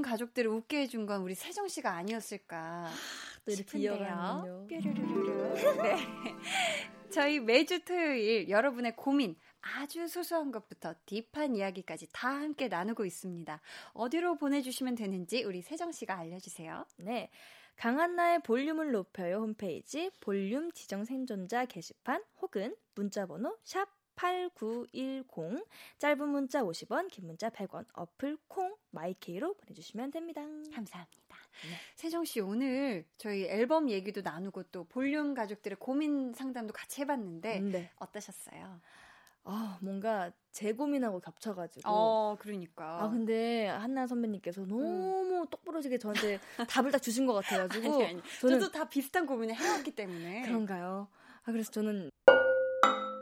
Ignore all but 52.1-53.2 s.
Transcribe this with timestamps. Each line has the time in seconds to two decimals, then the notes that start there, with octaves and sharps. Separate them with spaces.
52.28 C5
52.83 E6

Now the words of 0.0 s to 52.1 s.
가족들을 웃게 해준 건 우리 세정 씨가 아니었을까. 또 이렇게 이어가는요. 뾰루루루. 네. 저희 매주 토요일 여러분의 고민, 아주 소소한 것부터 deep한 이야기까지 다 함께 나누고 있습니다. 어디로 보내주시면 되는지 우리 세정씨가 알려주세요. 네. 강한나의 볼륨을 높여요 홈페이지 볼륨 지정 생존자 게시판 혹은 문자번호 샵8910 짧은 문자 50원 긴 문자 100원 어플 콩 마이케이로 보내주시면 됩니다. 감사합니다. 네. 세정씨 오늘 저희 앨범 얘기도 나누고 또 볼륨 가족들의 고민 상담도 같이 해봤는데 네. 어떠셨어요? 아, 뭔가 제 고민하고 겹쳐가지고. 어, 그러니까. 아, 근데 한나 선배님께서 너무 음. 똑부러지게 저한테 답을 딱 주신 것 같아가지고. 아니, 아니. 저는 저도 다 비슷한 고민을 해왔기 때문에. 그런가요? 아, 그래서 저는